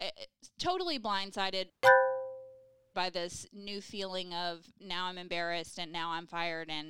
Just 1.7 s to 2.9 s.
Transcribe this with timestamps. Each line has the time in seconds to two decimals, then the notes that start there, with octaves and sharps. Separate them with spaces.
1.83 C5 G5 B5 F#6 G6 A6